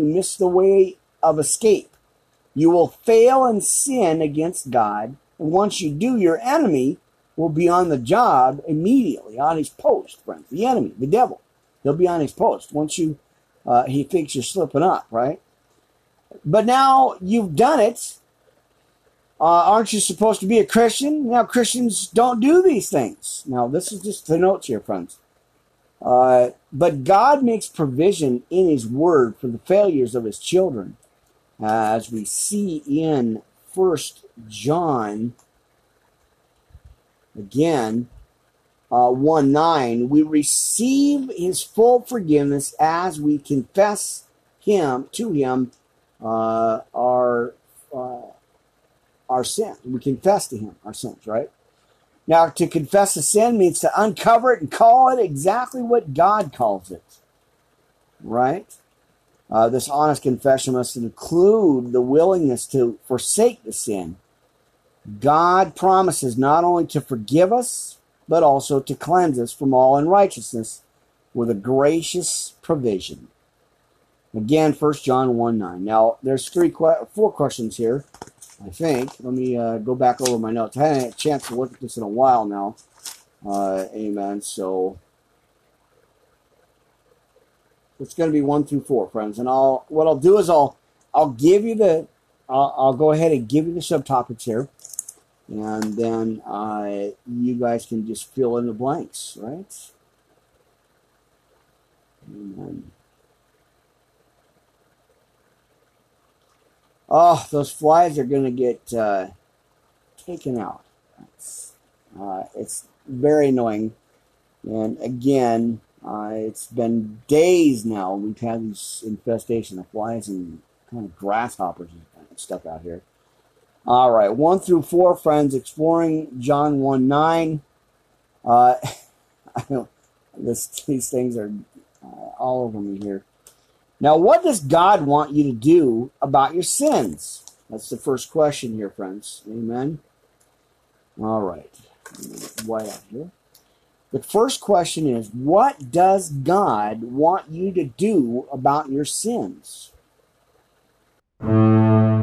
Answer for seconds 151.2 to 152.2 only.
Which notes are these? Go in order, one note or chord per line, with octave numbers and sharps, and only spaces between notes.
A2